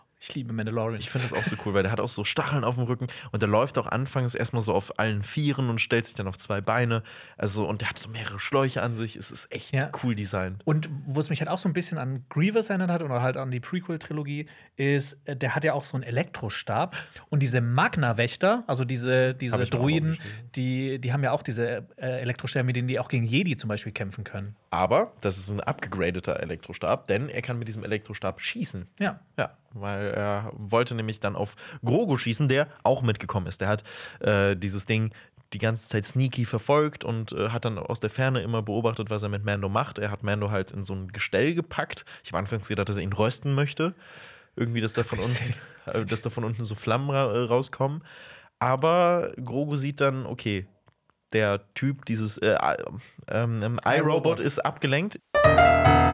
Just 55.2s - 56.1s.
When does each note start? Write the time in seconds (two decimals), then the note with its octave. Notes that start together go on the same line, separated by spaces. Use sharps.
55.35 D5
55.44 E1 D#5
55.58 F5
55.65 E5
55.85 E1 F#5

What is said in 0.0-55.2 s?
ich liebe Mandalorian. Ich finde das auch so cool, weil der hat auch so Stacheln auf dem Rücken und der läuft auch anfangs erstmal so auf allen Vieren und stellt sich dann auf zwei Beine. Also, und der hat so mehrere Schläuche an sich. Es ist echt Ja. cool designt. Und wo es mich halt auch so ein bisschen an Grievous erinnert hat oder halt an die Prequel-Trilogie, ist, äh, der hat ja auch so einen Elektrostab. Und diese Magna-Wächter, also diese, diese aufgeschrieben. die, die haben ja auch diese äh, Elektrostäbe, mit denen die auch gegen Jedi zum Beispiel kämpfen können. Aber das ist ein abgegradeter Elektrostab, denn er kann mit diesem Elektrostab schießen. Ja. Ja, weil er wollte nämlich dann auf Grogu schießen, der auch mitgekommen ist. Der hat äh, dieses Ding die ganze Zeit sneaky verfolgt und äh, hat dann aus der Ferne immer beobachtet, was er mit Mando macht. Er hat Mando halt in so ein Gestell gepackt. Ich habe anfangs gedacht, dass er ihn rösten möchte. Irgendwie, dass da von unten, äh, dass da von unten so Flammen ra äh, rauskommen. Aber Grogu sieht dann, okay, der Typ, dieses äh, ähm, ähm, iRobot ist abgelenkt.